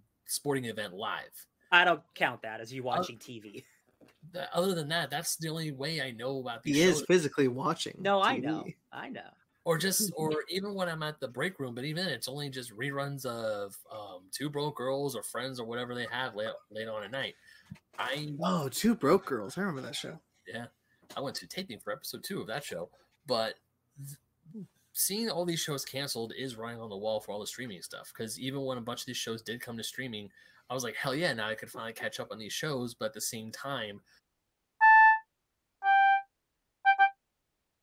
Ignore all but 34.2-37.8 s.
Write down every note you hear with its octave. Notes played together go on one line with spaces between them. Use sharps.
A5
G5
G5
G5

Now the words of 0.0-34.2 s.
sporting event live. I don't count that as you uh, watching TV. Th- Other than that, that's the only way I know about these He is physically watching. No, I know. I know. or just or even when i'm at the break room but even then, it's only just reruns of um two broke girls or friends or whatever they have late, late on at night i Oh, two broke girls. I remember that show. yeah i went to taping for episode two of that show but th- seeing all these shows canceled is writing on the wall for all the streaming stuff because even when a bunch of these shows did come to streaming i was like hell yeah now i could finally catch up on these shows but at the same time